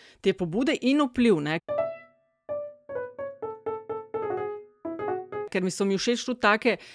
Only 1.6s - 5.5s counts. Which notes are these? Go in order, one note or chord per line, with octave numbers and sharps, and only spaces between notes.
D5
E5
D5
C#5
B4
C#5
A4
A4
A4
A4
G#4
F#4
G#4
E4
G#4
F#4
G#4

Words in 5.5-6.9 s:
ker mi so mi všeč tudi take,